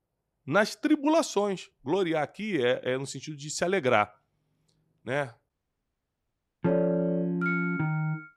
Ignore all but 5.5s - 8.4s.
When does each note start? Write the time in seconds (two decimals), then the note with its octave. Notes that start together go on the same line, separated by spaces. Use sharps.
6.64 F3 C#4 A4 C#5 D5
7.41 F6 C#7
7.79 D#3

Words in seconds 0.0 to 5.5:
nas tribulações. Gloriar aqui é, é no sentido de se alegrar, né?